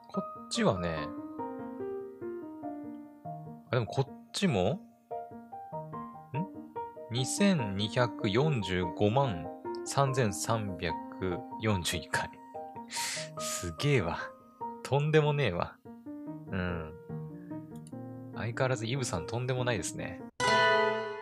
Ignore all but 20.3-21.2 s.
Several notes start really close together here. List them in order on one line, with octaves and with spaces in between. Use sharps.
B4 G#4 A3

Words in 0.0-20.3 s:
こっちはね、あ、でもこっちも？ん ?2245 万 3342回。すげえわ。とんでもねえわ。うん。相変わらずイブさんとんでもないですね。